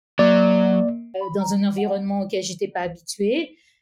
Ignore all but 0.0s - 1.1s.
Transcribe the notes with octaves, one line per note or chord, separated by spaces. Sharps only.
F#3 A#3 D5